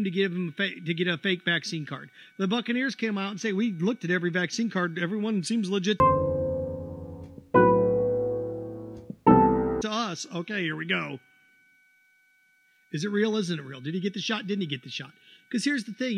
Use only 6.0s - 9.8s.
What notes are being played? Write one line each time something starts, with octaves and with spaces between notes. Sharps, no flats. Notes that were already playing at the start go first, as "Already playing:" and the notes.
Already playing: F#1 E2 D3 C5
B1 A2 F#3 C4 F#4 B4
C2 C3 E3 G3 B3 A4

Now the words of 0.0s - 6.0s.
to give him fa- to get a fake vaccine card. The Buccaneers came out and say we looked at every vaccine card. Everyone seems legit